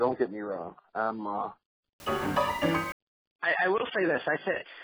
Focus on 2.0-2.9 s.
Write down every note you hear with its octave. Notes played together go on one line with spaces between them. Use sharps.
D2 G4 C#5 D#6 F#7
G#1 G2
C#5 D5 A#5 B5 D#6
A#5 B6
G1 E3 C#4 D4 D5 F7
C6 D#6 G6 C#7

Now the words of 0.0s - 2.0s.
Don't get me wrong. I'm uh,